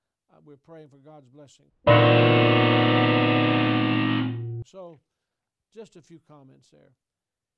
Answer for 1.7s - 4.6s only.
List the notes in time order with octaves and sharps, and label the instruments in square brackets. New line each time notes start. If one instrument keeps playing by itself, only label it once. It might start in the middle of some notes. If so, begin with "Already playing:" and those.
[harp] A#2 F#4 [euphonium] B3 [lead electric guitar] C4 D#4 [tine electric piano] D5 B5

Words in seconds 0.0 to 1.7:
uh, we're praying for God's blessing.